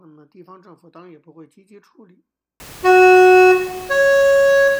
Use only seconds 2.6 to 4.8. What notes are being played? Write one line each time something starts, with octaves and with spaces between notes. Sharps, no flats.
F#4
C#5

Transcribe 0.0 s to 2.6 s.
那么地方政府当然也不会积极处理，